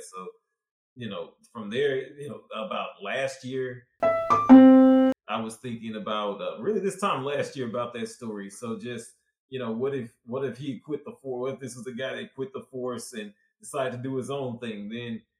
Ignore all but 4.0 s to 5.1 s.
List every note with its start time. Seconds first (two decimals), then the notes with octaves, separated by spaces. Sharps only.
4.03 E5
4.30 D6
4.49 C4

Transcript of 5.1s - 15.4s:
I was thinking about uh, really this time last year about that story. So just you know, what if what if he quit the force? What if this was a guy that quit the force and decided to do his own thing? Then